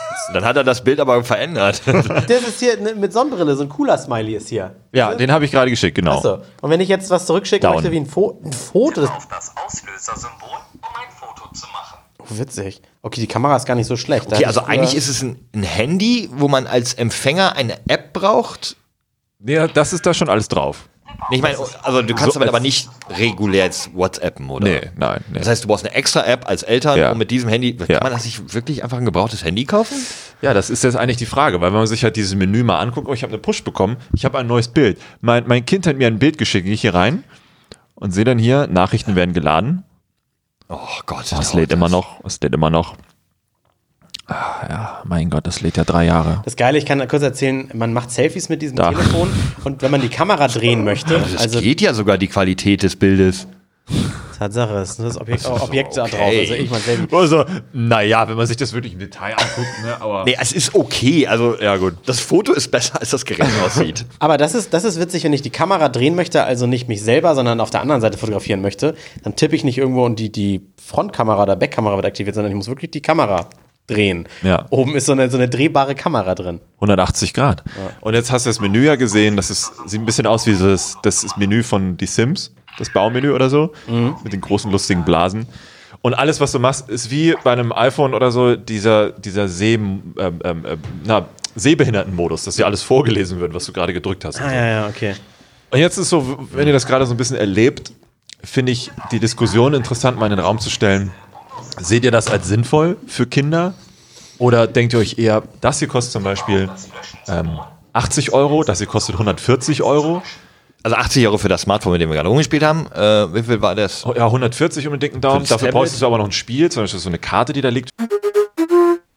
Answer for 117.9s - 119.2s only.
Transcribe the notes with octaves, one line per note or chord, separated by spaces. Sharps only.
A#3
G#4
G#4
G#4
E4
F4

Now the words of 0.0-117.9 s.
Dann hat er das Bild aber verändert. das ist hier ne, mit Sonnenbrille, so ein cooler Smiley ist hier. Ja, den habe ich gerade geschickt, genau. Achso. Und wenn ich jetzt was zurückschicken Down. möchte, wie ein, Fo ein Foto. Das Auf das Auslösersymbol, um ein Foto zu machen. oh, witzig. Okay, die Kamera ist gar nicht so schlecht. Okay, also ich eigentlich ist es ein, ein Handy, wo man als Empfänger eine App braucht. Ja, das ist da schon alles drauf. Ich meine, also du kannst So damit aber nicht regulär jetzt WhatsAppen, oder? Nee, nein. Nee. Das heißt, du brauchst eine extra App als Eltern, Ja. um mit diesem Handy. Kann Ja. man das nicht wirklich einfach ein gebrauchtes Handy kaufen? Ja, das ist jetzt eigentlich die Frage, weil wenn man sich halt dieses Menü mal anguckt, oh, ich habe eine Push bekommen, ich habe ein neues Bild. Mein, mein Kind hat mir ein Bild geschickt, gehe ich hier rein und sehe dann hier, Nachrichten werden geladen. Oh Gott. Es lädt immer noch, es lädt immer noch. Ja, mein Gott, das lädt ja drei Jahre. Das Geile, ich kann kurz erzähhlen, man macht Selfies mit diesem Da. Telefon und wenn man die Kamera drehen möchte, Das also geht ja sogar die Qualität des Bildes. Tatsache, ist das Objekt, Objekt da drauf. okay. Also ich mein Selfie. Also, naja, wenn man sich das wirklich im Detail anguckt, ne, aber. Nee, es ist okay. Also, ja gut. Das Foto ist besser, als das Gerät aussieht. Aber das ist, das ist witzig, wenn ich die Kamera drehen möchte, also nicht mich selber, sondern auf der anderen Seite fotografieren möchte, dann tippe ich nicht irgendwo und die, die Frontkamera oder Backkamera wird aktiviert, sondern ich muss wirklich die Kamera drehen. Ja. Oben ist so eine, so eine drehbare Kamera drin. 180 Grad. Und jetzt hast du das Menü ja gesehen, das ist, sieht ein bisschen aus wie das, das ist Menü von Die Sims, das Baumenü oder so, mit den großen lustigen Blasen. Und alles, was du machst, ist wie bei einem iPhone oder so, dieser, dieser Seh, ähm, ähm, ähm, na, Sehbehindertenmodus, dass dir alles vorgelesen wird, was du gerade gedrückt hast. Ah, ja, ja, okay. Und jetzt ist so, wenn ihr das gerade so ein bisschen erlebt, finde ich die Diskussion interessant, mal in den Raum zu stellen. Seht ihr das als sinnvoll für Kinder? Oder denkt ihr euch eher, das hier kostet zum Beispiel ähm, 80 Euro, das hier kostet 140 Euro? Also 80 Euro für das Smartphone, mit dem wir gerade rumgespielt haben. Äh, wie viel war das? Oh, Ja, 140 um den dicken Daumen. Dafür brauchst du aber noch ein Spiel, zum Beispiel so eine Karte, die da liegt